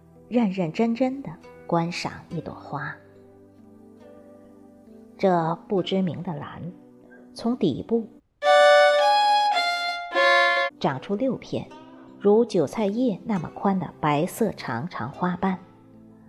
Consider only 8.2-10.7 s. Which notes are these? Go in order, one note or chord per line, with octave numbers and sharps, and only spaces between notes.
D5 F#5
G#5
F5
F4 C#5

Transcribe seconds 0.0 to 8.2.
认认真真的观赏一朵花。这不知名的兰，从底部。